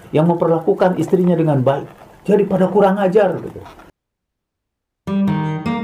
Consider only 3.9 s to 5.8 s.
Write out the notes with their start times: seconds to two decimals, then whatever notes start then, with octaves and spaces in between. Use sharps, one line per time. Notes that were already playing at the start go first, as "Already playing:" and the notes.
5.07 G3
5.27 D#3
5.66 A#3